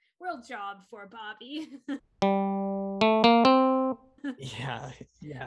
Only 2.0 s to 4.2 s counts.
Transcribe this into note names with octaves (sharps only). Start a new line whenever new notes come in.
G3
A3
A#3
C4